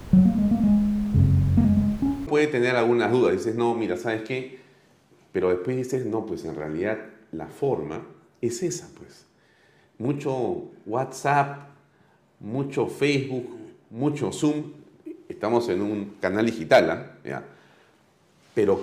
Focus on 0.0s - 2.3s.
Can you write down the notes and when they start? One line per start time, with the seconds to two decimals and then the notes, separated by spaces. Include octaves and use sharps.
0.13 F#3
0.25 A#3
0.38 G#3
0.51 A#3
0.64 G#3
1.14 F#1 F2 C#3
1.57 A#3
1.64 G#3
1.77 G#3
2.02 C#4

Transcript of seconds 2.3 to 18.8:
puede tener algunas dudas, dices, no, mira, ¿sabes qué? Pero después dices, no, pues en realidad la forma es esa, pues. Mucho WhatsApp, mucho Facebook, mucho Zoom. Estamos en un canal digital, ¿ah? Pero